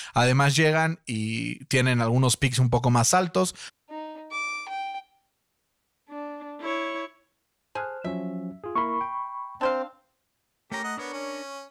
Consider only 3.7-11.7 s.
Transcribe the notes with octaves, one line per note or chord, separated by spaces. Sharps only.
D#4
D6
G5
D4
E4 C#5
G#4 A4 C5 F6 F#6
F3 F#3 C#4 E5
F4 G#4
A#3 E4 A#4 B5 C#6
G5
C4 D4 C5 F5
A3 C#4 G4 A#4 A#5
D#5 F#5
B3 D4 A#4 C#5
C#4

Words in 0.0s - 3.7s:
Además llegan y tienen algunos picks un poco más altos.